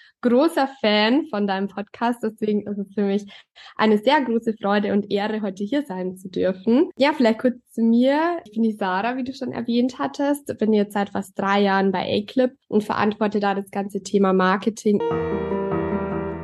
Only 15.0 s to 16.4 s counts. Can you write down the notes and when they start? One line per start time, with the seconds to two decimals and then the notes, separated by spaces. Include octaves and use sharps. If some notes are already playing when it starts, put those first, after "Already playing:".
Already playing: E3 A#4
15.11 E2
15.31 G3
15.51 G3
15.72 E2
15.92 G3
16.12 E2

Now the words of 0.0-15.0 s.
großer Fan von deinem Podcast. Deswegen ist es für mich eine sehr große Freude und Ehre, heute hier sein zu dürfen. Ja, vielleicht kurz zu mir. Ich bin die Sarah, wie du schon erwähnt hattest. Bin jetzt seit fast drei Jahren bei A-Clip und verantworte da das ganze Thema Marketing